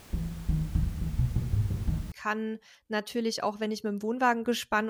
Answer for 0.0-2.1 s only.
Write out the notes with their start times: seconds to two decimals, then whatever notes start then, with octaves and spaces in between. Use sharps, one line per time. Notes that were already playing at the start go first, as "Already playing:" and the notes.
0.13 E3
0.49 D#3
0.75 D#3
0.83 E3
1.01 D#3
1.19 B2
1.36 A#2
1.53 G#2
1.70 F#2
1.87 D#3